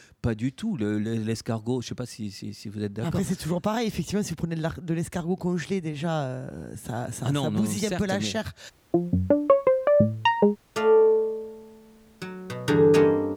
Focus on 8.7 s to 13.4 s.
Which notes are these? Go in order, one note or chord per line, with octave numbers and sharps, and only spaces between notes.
F3
F#2
D4
C#5
C5
D5
A2
A#5
G#3
A3 D5 D#5 F5
F#3
B2
E2 G2 D3 G3 G#4 A#5
G2 A#3 C4 C#4 C#5 D#5